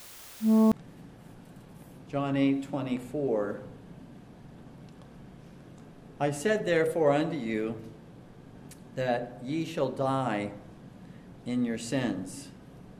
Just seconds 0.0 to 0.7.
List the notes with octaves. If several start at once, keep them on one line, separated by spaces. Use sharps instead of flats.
A3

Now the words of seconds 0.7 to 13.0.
John 8 24. I said therefore unto you that ye shall die in your sins.